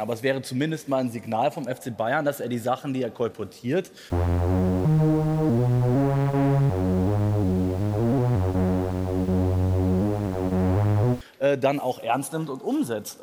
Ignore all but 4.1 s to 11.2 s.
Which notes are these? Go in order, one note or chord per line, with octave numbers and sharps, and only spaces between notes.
F2
F#2
D#3
A#2
B2
C#3
C#3
F#2
G#2
F#2
G#2
A#2
C#3
B2
F#2
F#2
F#2
G#2
F#2
F#2
G#2
B2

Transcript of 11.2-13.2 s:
äh, dann auch ernst nimmt und umsetzt.